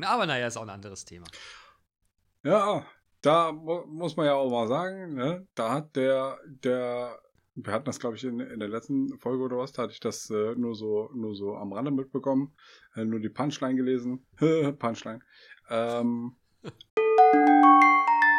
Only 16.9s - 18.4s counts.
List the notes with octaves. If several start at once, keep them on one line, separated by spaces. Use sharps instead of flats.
A4
F#5
D4
G5
C#6
C7
A#5
A6